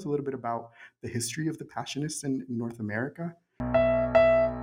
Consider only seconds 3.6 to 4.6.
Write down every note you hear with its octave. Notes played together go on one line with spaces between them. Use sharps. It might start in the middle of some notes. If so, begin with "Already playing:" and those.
Already playing: B1 B2
E5
E5